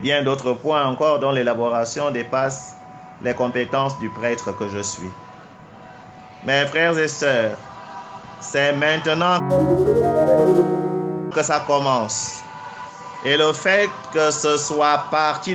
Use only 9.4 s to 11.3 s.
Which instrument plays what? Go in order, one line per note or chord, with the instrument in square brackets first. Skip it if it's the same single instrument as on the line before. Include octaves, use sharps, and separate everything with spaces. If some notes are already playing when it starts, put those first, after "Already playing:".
Already playing: [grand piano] C#3 F#3
[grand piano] D#2 [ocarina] C#5
[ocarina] D#4
[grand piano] F#2 [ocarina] F4
[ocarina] F#4
[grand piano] A#3 [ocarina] G#4
[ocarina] A#4
[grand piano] D#4 [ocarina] F5
[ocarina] D#5
[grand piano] D#3
[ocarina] C5
[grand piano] F#3 [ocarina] A#4
[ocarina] F#4
F4